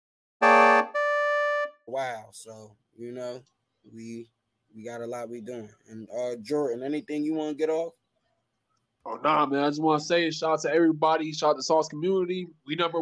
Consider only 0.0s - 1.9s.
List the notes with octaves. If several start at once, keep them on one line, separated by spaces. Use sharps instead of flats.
A#3 G#4 C#5 D5 G5 A5
D5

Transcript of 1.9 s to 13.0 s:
while so you know we we got a lot we doing. And uh jordan anything you want to get off Oh nah, man! I just want to say shout out to everybody. Shout out to Sauce community. We number